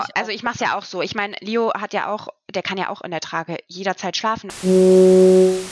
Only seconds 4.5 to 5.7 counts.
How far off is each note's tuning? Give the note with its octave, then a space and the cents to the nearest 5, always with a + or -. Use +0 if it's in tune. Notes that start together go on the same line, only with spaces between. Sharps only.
F#3 +10